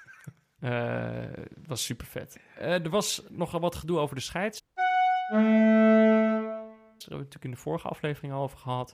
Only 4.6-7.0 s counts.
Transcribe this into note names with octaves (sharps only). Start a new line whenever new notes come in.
F#5
A3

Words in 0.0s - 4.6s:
Eh, was super vet. er was nogal wat gedoe over de scheids.